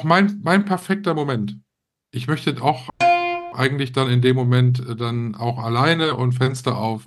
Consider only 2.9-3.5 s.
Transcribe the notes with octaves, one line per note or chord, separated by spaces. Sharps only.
F4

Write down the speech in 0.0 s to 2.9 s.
mein, mein perfekter Moment. Ich möchte auch